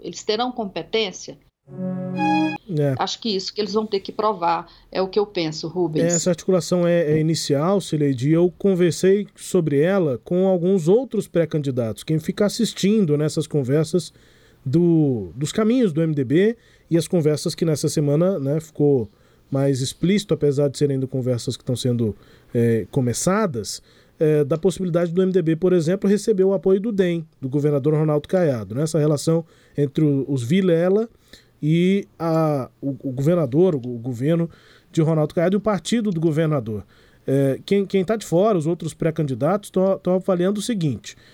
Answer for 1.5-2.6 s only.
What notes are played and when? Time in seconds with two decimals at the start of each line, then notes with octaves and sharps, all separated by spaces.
1.68 C#3 F#3
2.16 D#4 G#5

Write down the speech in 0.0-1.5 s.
Eles terão competência?